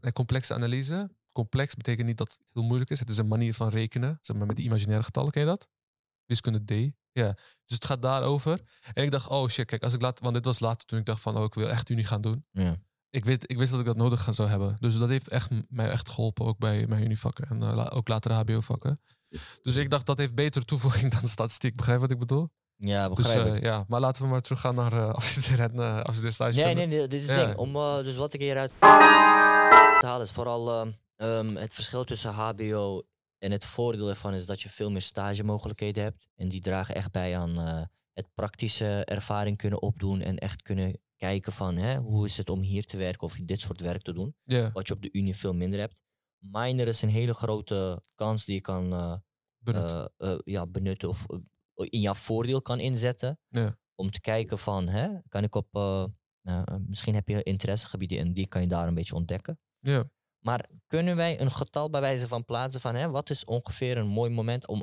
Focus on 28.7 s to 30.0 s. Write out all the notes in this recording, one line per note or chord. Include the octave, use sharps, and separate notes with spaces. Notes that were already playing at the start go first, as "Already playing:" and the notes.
G3 G#3 D4 G#4
D#4 A#5 D#6
A4 E5 B5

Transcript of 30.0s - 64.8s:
haal is vooral ehm, ehm, het verschil tussen HBO en het voordeel ervan is dat je veel meer stagemogelijkheden hebt. En die dragen echt bij aan het praktische ervaring kunnen opdoen en echt kunnen kijken van hè, hoe is het om hier te werken of dit soort werk te doen. Ja. Wat je op de Unie veel minder hebt. minor is een hele grote kans die je kan Benut. eh, ja, benutten of in jouw voordeel kan inzetten. Ja. Om te kijken van, hè, kan ik op, eh, nou, eh, misschien heb je interessegebieden en die kan je daar een beetje ontdekken. ja. Maar kunnen wij een getal bij wijze van plaatsen van, hè, wat is ongeveer een mooi moment om